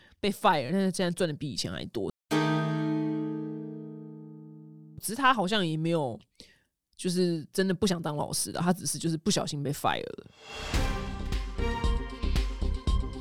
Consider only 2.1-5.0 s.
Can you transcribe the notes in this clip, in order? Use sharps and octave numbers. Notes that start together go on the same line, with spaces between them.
D#3 A3 G4 G#4 A#4 G5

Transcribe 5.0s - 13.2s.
只是他好像也没有，就是真的不想当老师的，他只是就是不小心被 fire 了。